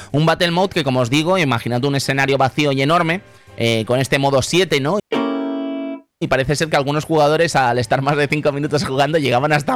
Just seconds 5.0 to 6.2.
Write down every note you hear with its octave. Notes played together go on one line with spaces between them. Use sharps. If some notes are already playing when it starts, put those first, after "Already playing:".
A#3 C#4 E4 G4 A4 A#4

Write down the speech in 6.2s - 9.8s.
Y parece ser que algunos jugadores al estar más de 5 minutos jugando llegaban hasta